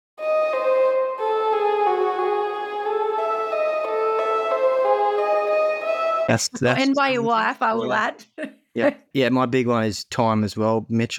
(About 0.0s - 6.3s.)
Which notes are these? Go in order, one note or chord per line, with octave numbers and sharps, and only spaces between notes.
D#5
C5
A4
G#4
F#4
G#4
A4
E5
D#5
A4
E5
C5
G#4
D#5
D#5
E5